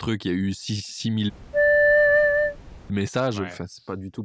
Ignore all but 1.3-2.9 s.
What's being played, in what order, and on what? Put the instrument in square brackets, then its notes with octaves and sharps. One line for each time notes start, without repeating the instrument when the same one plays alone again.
[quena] D5